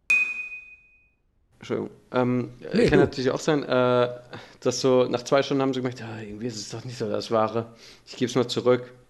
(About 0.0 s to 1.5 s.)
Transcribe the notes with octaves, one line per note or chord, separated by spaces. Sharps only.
D#7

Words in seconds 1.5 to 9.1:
Entschuldigung. Ähm, Nee, kann du. natürlich auch sein, äh, dass so nach zwei Stunden haben sie gemerkt, ah, irgendwie ist es doch nicht so das Wahre. Ich gebe es mal zurück.